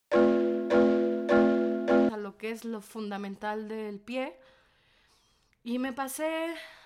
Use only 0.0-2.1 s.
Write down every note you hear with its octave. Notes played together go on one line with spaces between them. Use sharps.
A3 C4 F4 B4 D5
A3 C4 F4 B4 D5
A3 C4 F4 B4 D5
A3 C4 F4 B4 D5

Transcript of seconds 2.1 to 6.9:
a lo que es lo fundamental del pie. Y me pasé